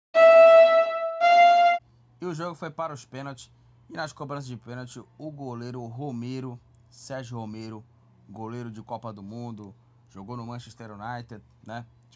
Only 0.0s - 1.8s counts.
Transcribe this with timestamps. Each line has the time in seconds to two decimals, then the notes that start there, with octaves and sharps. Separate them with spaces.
0.15 E5
1.22 F5